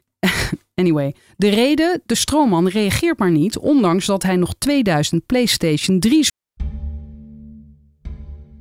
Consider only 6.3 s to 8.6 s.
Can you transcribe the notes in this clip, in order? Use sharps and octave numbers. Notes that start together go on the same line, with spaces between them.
D2
D2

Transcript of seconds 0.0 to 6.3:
Anyway, de reden, de stroomman reageert maar niet, ondanks dat hij nog 2000 PlayStation 3's